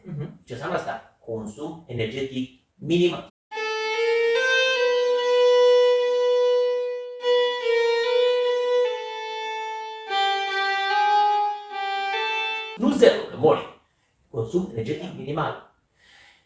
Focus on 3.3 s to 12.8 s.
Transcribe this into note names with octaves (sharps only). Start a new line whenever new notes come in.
A4
A#4
C5
B4
B4
B4
B4
A#4
B4
B4
A4
G4
G4
G#4
G4
A4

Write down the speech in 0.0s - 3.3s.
Uh-huh. Ce înseamnă asta? Consum energetic minimal.